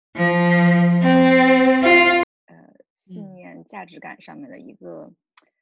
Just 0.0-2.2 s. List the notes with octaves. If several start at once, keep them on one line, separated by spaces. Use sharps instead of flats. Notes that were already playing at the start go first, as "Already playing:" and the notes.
F3
C4
F4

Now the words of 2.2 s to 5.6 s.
呃。信念、价值感上面的一个